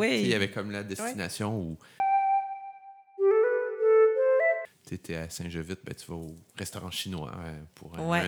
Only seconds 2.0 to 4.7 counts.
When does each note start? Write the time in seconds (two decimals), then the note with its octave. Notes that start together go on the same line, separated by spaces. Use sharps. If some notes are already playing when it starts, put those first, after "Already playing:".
Already playing: G5
3.19 G4
3.31 A4
3.44 B4
3.79 A4
4.16 C5
4.40 E5